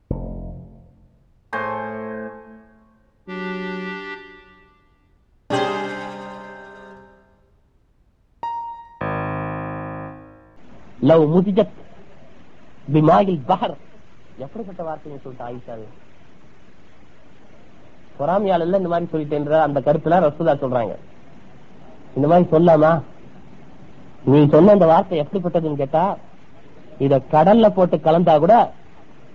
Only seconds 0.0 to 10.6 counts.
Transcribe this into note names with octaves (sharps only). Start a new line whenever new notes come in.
F1
A2 C5 G#5 C#6
F#3 D4 G4
C3 G3 C#4 D4 G4 G#4 C5
A#5
G#1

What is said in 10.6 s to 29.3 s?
லவ் முதிஜத் பிமாயில் பஹர். எப்படிப்பட்ட வார்த்தைன்னு சொல்லிட்டு ஆயிஷாவே பொறாமையால இந்த மாதிரி சொல்லிட்டேன்ற அந்த கருத்துல ரசூலா சொல்றாங்க. இந்த மாதிரி சொல்லாமா? நீ சொன்ன அந்த வார்த்தை எப்படிப்பட்டதுன்னு கேட்டா இத கடல்ல போட்டு கலந்தா கூட